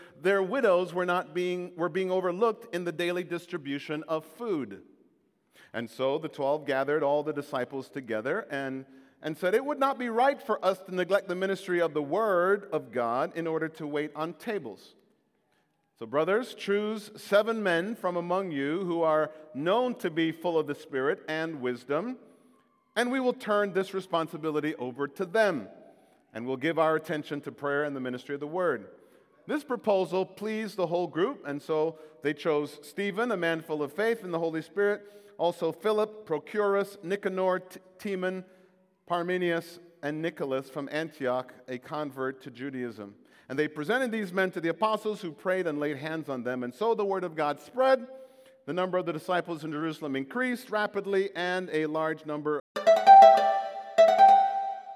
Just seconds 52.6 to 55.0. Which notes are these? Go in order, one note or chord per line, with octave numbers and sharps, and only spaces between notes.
D5
E5
F#5
G5
E5
D5
E5
F#5
G5
F#5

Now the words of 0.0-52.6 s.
their widows were, not being, were being overlooked in the daily distribution of food. And so the twelve gathered all the disciples together and, and said, It would not be right for us to neglect the ministry of the Word of God in order to wait on tables. So, brothers, choose seven men from among you who are known to be full of the Spirit and wisdom, and we will turn this responsibility over to them, and we'll give our attention to prayer and the ministry of the word. This proposal pleased the whole group, and so they chose Stephen, a man full of faith in the Holy Spirit, also Philip, Procorus, Nicanor, Timon, Parmenius, and Nicholas from Antioch, a convert to Judaism. And they presented these men to the apostles who prayed and laid hands on them. And so the word of God spread. The number of the disciples in Jerusalem increased rapidly, and a large number